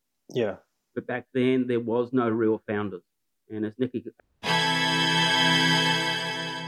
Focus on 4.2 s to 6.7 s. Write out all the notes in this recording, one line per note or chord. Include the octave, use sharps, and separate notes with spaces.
C3 E3 A4 B5 G6 G#6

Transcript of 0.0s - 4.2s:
Yeah. But back then, there was no real founders. And as Nicky